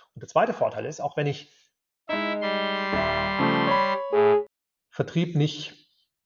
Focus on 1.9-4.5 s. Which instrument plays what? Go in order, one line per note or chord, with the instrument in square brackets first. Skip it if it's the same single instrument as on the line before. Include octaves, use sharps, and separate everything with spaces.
[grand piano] G#3 D#4 [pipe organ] E4 E5
[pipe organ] G3 C6
[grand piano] D#1 E5
C#3 F3 A3
C#5 B5
[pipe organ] A2 [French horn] G#4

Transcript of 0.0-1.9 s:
und der zweite Vorteil ist, auch wenn ich